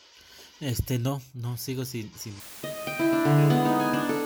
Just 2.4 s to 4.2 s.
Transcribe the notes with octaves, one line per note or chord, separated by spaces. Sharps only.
D#5
G5
E4
D4
D3
G#3
B3
D#4
G#5
D4
A4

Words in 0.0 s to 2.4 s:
Este, no, no, sigo sin, sin